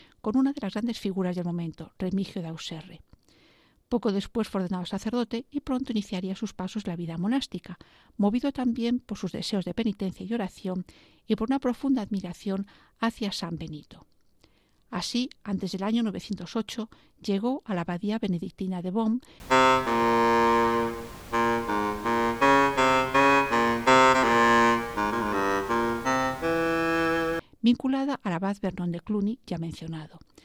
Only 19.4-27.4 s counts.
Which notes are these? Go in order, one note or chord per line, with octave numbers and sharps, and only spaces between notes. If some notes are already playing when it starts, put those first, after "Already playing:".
C3
A#2
A#2
G#2
A#2
C#3
C3
C#3
A#2
C3
C3
A#2
G#2
A#2
G#2
G2
A#2
C3
E3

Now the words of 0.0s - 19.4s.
con una de las grandes figuras del momento, Remigio de Auxerre. Poco después fue ordenado sacerdote y pronto iniciaría sus pasos la vida monástica, movido también por sus deseos de penitencia y oración y por una profunda admiración hacia San Benito. Así, antes del año 908, llegó a la abadía benedictina de Bonn,